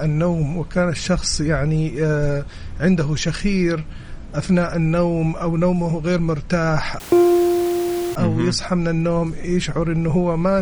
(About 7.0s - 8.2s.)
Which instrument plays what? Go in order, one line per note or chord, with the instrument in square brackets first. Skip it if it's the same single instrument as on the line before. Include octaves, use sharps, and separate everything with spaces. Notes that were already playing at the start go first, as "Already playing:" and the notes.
[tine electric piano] F4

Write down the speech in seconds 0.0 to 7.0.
النوم وكان الشخص يعني آه، عنده شخير أثناء النوم أو نومه غير مرتاح